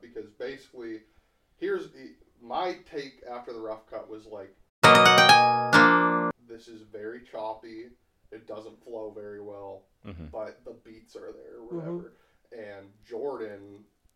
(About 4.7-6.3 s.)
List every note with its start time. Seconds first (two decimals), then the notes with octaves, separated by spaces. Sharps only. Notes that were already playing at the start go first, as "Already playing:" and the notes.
4.83 B2 F#3 A#3 D#5
4.95 D#5
5.05 F#5
5.18 G5
5.29 G#5
5.73 F3 A#3 D4